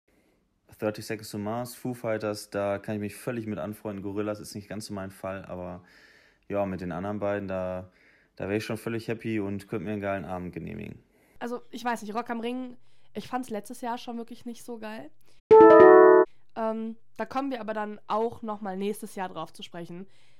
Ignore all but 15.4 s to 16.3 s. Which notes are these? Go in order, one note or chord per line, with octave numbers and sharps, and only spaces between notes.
A4
E4
D#5
F#4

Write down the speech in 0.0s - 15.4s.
30 Seconds to Mars, Foo Fighters, da kann ich mich völlig mit anfreunden. Gorillas ist nicht ganz so mein Fall, aber ja, mit den anderen beiden, da, da wäre ich schon völlig happy und könnte mir einen geilen Abend genehmigen. Also, ich weiß nicht, Rock am Ring, ich fand es letztes Jahr schon wirklich nicht so geil.